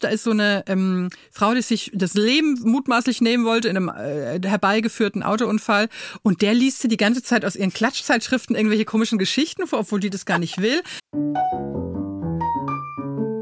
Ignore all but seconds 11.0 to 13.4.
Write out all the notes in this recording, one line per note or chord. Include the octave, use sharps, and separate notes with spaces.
D3
F#5
C#2
F1
G2
E2
A#5
C#3
D6
C#3
A3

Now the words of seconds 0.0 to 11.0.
Da ist so eine ähm, Frau, die sich das Leben mutmaßlich nehmen wollte in einem äh, herbeigeführten Autounfall und der liest sie die ganze Zeit aus ihren Klatschzeitschriften irgendwelche komischen Geschichten vor, obwohl die das gar nicht will.